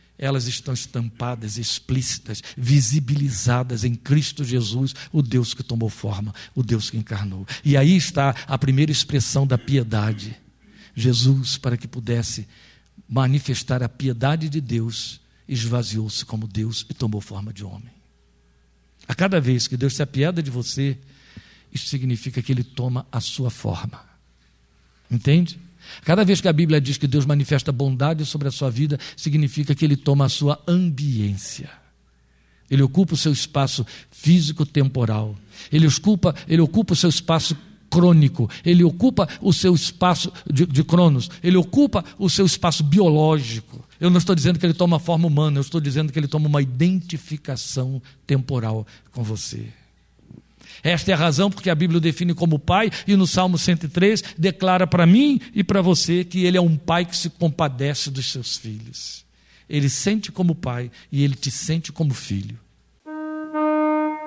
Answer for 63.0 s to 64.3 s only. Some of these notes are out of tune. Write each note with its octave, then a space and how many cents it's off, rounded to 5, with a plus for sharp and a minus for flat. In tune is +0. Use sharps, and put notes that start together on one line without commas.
D#4 -5
D#4 -25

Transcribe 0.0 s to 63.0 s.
elas estão estampadas, explícitas, visibilizadas em Cristo Jesus, o Deus que tomou forma, o Deus que encarnou. E aí está a primeira expressão da piedade. Jesus, para que pudesse manifestar a piedade de Deus, esvaziou-se como Deus e tomou forma de homem. A cada vez que Deus se apieda de você, isso significa que Ele toma a sua forma. Entende? Cada vez que a Bíblia diz que Deus manifesta bondade sobre a sua vida, significa que Ele toma a sua ambiência. Ele ocupa o seu espaço físico-temporal. Ele ocupa, ele ocupa o seu espaço crônico. Ele ocupa o seu espaço de, de cronos. Ele ocupa o seu espaço biológico. Eu não estou dizendo que ele toma forma humana, eu estou dizendo que ele toma uma identificação temporal com você. Esta é a razão porque a Bíblia o define como pai, e no Salmo 103 declara para mim e para você que ele é um pai que se compadece dos seus filhos. Ele sente como pai e ele te sente como filho.